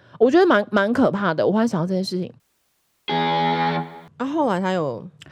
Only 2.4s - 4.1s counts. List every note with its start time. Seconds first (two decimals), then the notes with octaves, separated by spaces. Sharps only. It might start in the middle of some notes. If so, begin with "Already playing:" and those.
3.09 E2 G#4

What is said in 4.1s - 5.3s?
啊，后来他有